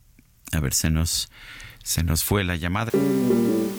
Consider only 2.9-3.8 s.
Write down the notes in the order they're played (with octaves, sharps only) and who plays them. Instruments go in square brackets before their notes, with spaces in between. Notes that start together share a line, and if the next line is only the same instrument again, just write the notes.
[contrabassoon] C#3 [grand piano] G3
[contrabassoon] C3
B2
[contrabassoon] A#2 [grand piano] G3
[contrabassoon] A2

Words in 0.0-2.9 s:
A ver, se nos se nos fue la llamada.